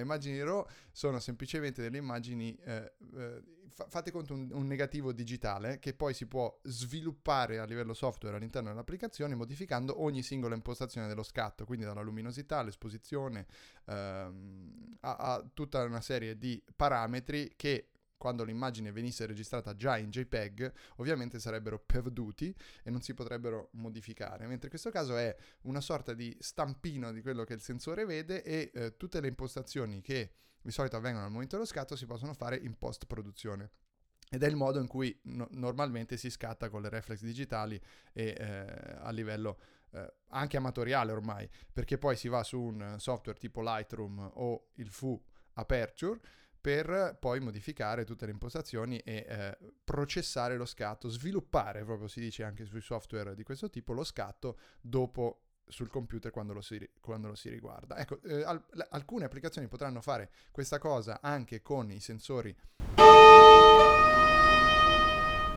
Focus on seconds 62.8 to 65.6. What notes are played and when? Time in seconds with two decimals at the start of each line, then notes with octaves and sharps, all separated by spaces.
62.98 A4 D#5
63.77 D#5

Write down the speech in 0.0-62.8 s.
immagini RAW sono semplicemente delle immagini, eh, eh, fa- fate conto un, un negativo digitale che poi si può sviluppare a livello software all'interno dell'applicazione modificando ogni singola impostazione dello scatto, quindi dalla luminosità, l'esposizione, ehm, a, a tutta una serie di parametri che quando l'immagine venisse registrata già in JPEG, ovviamente sarebbero perduti e non si potrebbero modificare, mentre in questo caso è una sorta di stampino di quello che il sensore vede e eh, tutte le impostazioni che di solito avvengono al momento dello scatto si possono fare in post produzione. Ed è il modo in cui no- normalmente si scatta con le reflex digitali e eh, a livello eh, anche amatoriale ormai, perché poi si va su un software tipo Lightroom o il Fu Aperture per poi modificare tutte le impostazioni e eh, processare lo scatto, sviluppare, proprio si dice anche sui software di questo tipo, lo scatto dopo sul computer quando lo si, quando lo si riguarda. Ecco, eh, al- alcune applicazioni potranno fare questa cosa anche con i sensori